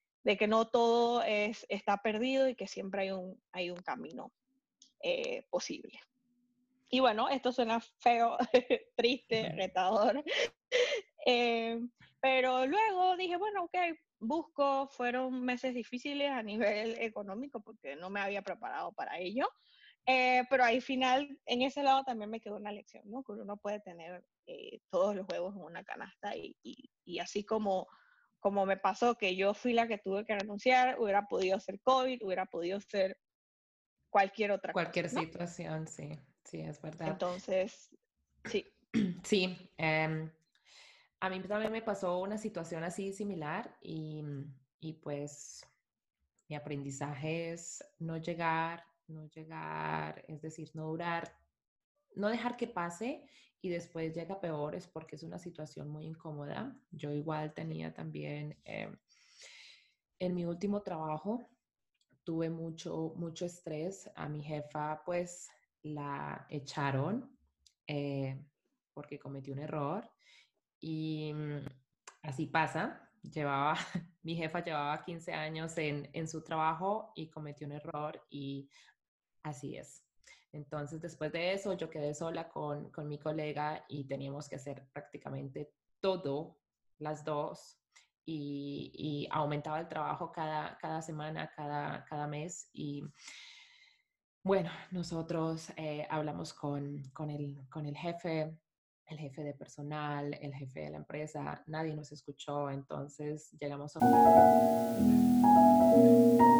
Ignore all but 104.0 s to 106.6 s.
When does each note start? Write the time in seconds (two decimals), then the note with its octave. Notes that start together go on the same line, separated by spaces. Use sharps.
104.01 A#2 A#3 C#4 F#5
104.13 G#5
104.25 E5
104.37 F#5
104.96 E2 B2 G#3
105.43 G#5
105.56 E5
105.80 E5
105.91 B2 A#3 C#4
106.39 A#5